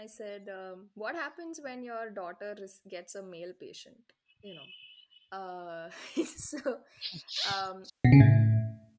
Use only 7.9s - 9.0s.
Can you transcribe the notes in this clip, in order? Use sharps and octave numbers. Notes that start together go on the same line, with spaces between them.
B2
C#3
A2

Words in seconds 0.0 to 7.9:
I said, um, "What happens when your daughter gets a male patient? You know, uh, so um,